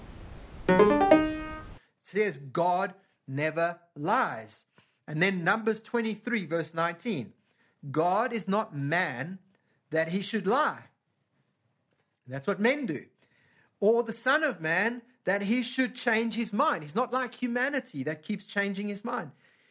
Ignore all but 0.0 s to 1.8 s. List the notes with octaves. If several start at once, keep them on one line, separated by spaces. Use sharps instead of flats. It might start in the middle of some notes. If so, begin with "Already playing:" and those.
F#3
G#3
D4
G4
D#4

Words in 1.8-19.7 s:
says, God never lies. And then Numbers 23, verse 19 God is not man that he should lie. That's what men do. Or the Son of Man that he should change his mind. He's not like humanity that keeps changing his mind.